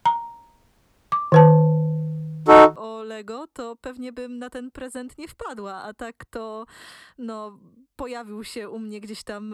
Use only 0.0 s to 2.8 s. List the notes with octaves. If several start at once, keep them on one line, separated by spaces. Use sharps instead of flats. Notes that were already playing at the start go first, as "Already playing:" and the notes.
A#5
D6
D#3 B4 A5
D#4 F#4 A4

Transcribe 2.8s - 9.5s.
o Lego, to pewnie bym na ten prezent nie wpadła, a tak to no, pojawił się u mnie gdzieś tam